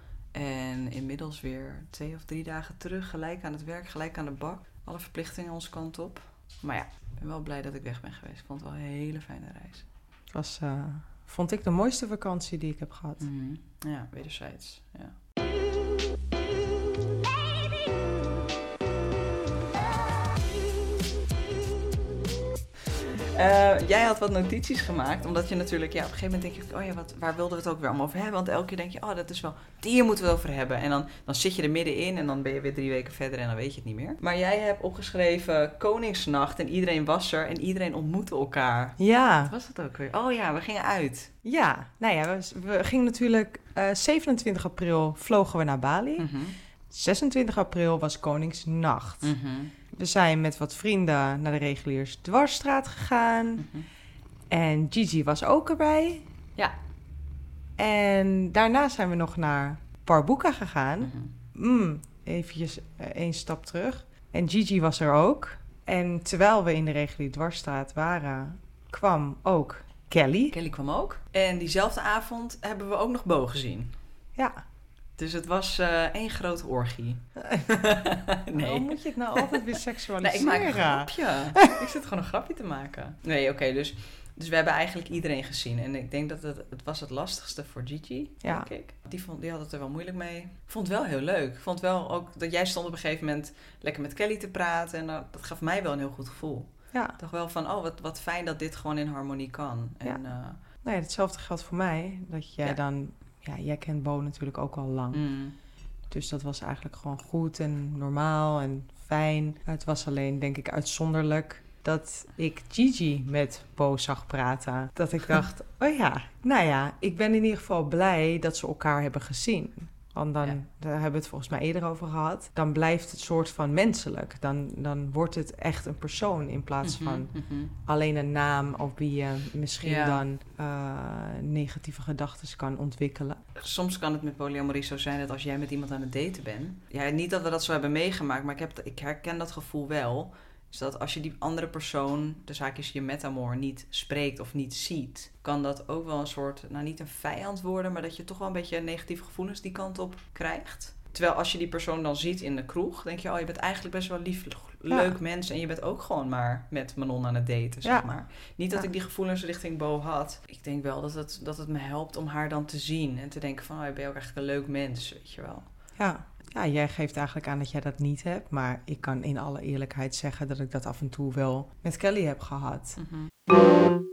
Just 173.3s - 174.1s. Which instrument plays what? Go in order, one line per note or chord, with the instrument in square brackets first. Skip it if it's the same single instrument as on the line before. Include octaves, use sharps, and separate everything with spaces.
[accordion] G2 [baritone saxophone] F3 [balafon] F#4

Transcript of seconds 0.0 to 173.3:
En inmiddels weer twee of drie dagen terug. Gelijk aan het werk, gelijk aan de bak. Alle verplichtingen onze kant op. Maar ja, ik ben wel blij dat ik weg ben geweest. Ik vond het wel een hele fijne reis. Het was, eh, vond ik de mooiste vakantie die ik heb gehad. Mhm. Ja, wederzijds. Ja. Eh, jij had wat notities gemaakt, omdat je natuurlijk, ja, op een gegeven moment denk je, oh ja, wat, waar wilden we het ook weer allemaal over hebben? Want elke keer denk je, oh, dat is wel, hier moeten we het over hebben. En dan, dan zit je er middenin en dan ben je weer drie weken verder en dan weet je het niet meer. Maar jij hebt opgeschreven Koningsnacht en iedereen was er en iedereen ontmoette elkaar. Ja, Wat was dat ook weer? Oh ja, we gingen uit. ja. Nou ja, we, we gingen natuurlijk... eh, 27 april vlogen we naar Bali. Mhm. 26 april was Koningsnacht. Mhm. We zijn met wat vrienden naar de reguliers dwarsstraat gegaan. Mhm. En Gigi was ook erbij. Ja. En daarna zijn we nog naar Parbuca gegaan. Mhm. Mm, eventjes eh, één stap terug. En Gigi was er ook. En terwijl we in de reguliere dwarsstraat waren, kwam ook Kelly. Kelly kwam ook. En diezelfde avond hebben we ook nog Bo gezien. Ja. Dus het was eh, één grote orgie. Waarom nee. moet je het nou altijd weer Nee, seksualiseren? ik maak een grapje. ik zit gewoon een grapje te maken. Nee, oké, dus, dus we hebben eigenlijk iedereen gezien. En ik denk dat het, het was het lastigste voor Gigi, Ja. denk ik. Die, vond, die had het er wel moeilijk mee. Vond het wel heel leuk. Vond wel ook dat jij stond op een gegeven moment lekker met Kelly te praten. En dat, dat gaf mij wel een heel goed gevoel. Ja. Dacht wel van, oh, wat, wat fijn dat dit gewoon in harmonie kan. En, Ja. eh, Nee, hetzelfde geldt voor mij. Dat jij Ja. dan... Ja, jij kent Bo natuurlijk ook al lang. mm. Dus dat was eigenlijk gewoon goed en normaal en fijn. Het was alleen, denk ik, uitzonderlijk dat ik Gigi met Bo zag praten. Dat ik dacht, oh ja, nou ja, ik ben in ieder geval blij dat ze elkaar hebben gezien. Want dan, Ja. daar hebben we het volgens mij eerder over gehad. Dan blijft het soort van menselijk. Dan, dan wordt het echt een persoon in plaats Mhm, van mhm. alleen een naam op wie je misschien Ja. dan eh, negatieve gedachten kan ontwikkelen. Soms kan het met polyamorie zo zijn dat als jij met iemand aan het daten bent. Ja, niet dat we dat zo hebben meegemaakt, maar ik, heb, ik herken dat gevoel wel. Is dat als je die andere persoon, de zaakjes je metamoor, niet spreekt of niet ziet, kan dat ook wel een soort, nou niet een vijand worden, maar dat je toch wel een beetje negatieve gevoelens die kant op krijgt. Terwijl als je die persoon dan ziet in de kroeg, denk je, oh, je bent eigenlijk best wel lief, leuk mens en je bent ook gewoon maar met Manon aan het daten, zeg Ja. maar. Niet dat Ja. ik die gevoelens richting Bo had. Ik denk wel dat het, dat het me helpt om haar dan te zien en te denken van, oh, je ook eigenlijk een leuk mens, weet je wel. Ja. Ja, jij geeft eigenlijk aan dat jij dat niet hebt. Maar ik kan in alle eerlijkheid zeggen dat ik dat af en toe wel met Kelly heb gehad.